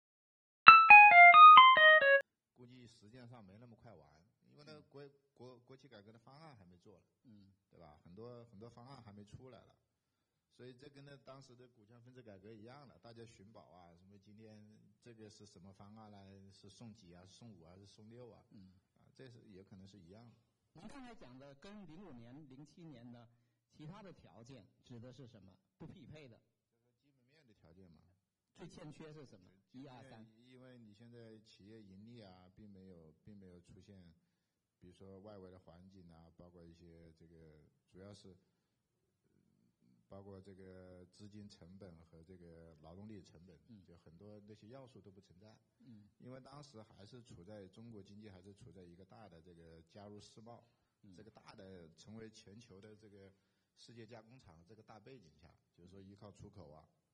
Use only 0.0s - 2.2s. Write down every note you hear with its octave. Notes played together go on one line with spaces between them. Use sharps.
E6
G#5
F5
D#6
C6
D#5
C#5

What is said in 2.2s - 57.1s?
估计时间上没那么快完，因为那个国国国企改革的方案还没做了，嗯，对吧？很多很多方案还没出来了，所以这跟那当时的股权分置改革一样了，大家寻宝啊，什么今天这个是什么方案呢？是送几啊？送五还是送六啊？嗯，啊，这是也可能是一样的。您刚才讲的跟零五年、零七年的。其他的条件指的是什么？不匹配的，就是基本面的条件嘛。最欠缺是什么？一二三。因为你现在企业盈利啊，并没有，并没有出现，比如说外围的环境啊，包括一些这个，主要是，包括这个资金成本和这个劳动力成本，就很多那些要素都不存在。嗯。因为当时还是处在中国经济还是处在一个大的这个加入世贸，这个大的成为全球的这个。世界加工厂这个大背景下，就是说依靠出口啊，